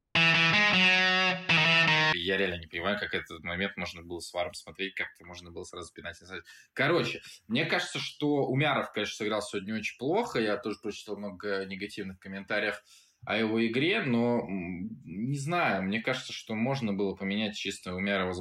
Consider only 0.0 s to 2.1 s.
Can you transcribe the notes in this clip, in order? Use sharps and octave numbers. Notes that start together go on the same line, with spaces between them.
E3
E3
G#3
F#3
E3
D#3
E3
D#3